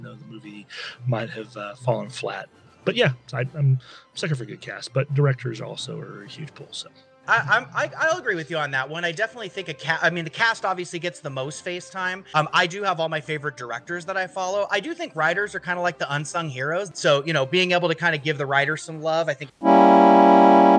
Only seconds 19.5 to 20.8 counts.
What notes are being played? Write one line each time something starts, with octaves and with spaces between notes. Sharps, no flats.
G3 A#3 C#4 E4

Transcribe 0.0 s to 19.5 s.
though the movie might have uh, fallen flat. But yeah, I, I'm a sucker for a good cast. But directors also are a huge pull. So. I, I'm I, I'll agree with you on that one. I definitely think a cat. I mean, the cast obviously gets the most face time. Um, I do have all my favorite directors that I follow. I do think writers are kind of like the unsung heroes. So you know, being able to kind of give the writers some love, I think